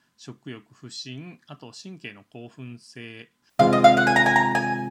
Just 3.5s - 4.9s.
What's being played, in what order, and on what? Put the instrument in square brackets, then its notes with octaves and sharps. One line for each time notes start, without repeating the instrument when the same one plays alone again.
[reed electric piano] C3 D#3 G#3 C4 F4 [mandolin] F5
[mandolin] D#5
F5
F#5
G#5
A#5
G#5
A#5
G#5